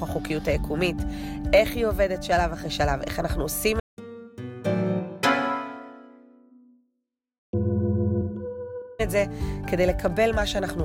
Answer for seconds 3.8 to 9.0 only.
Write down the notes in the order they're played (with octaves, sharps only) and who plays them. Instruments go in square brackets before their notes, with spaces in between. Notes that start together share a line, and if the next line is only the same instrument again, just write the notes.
[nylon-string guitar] A#3
B2
A2 D#3 E3 F#3 C5 D5
[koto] B3 C#4 E4 F4 A4 B4
[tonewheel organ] F#2 A2 G#3 F4 B4
B4